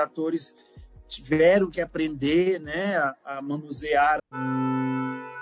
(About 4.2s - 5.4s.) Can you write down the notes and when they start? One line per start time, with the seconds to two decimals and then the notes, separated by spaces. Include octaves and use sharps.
4.33 C3 A4 B4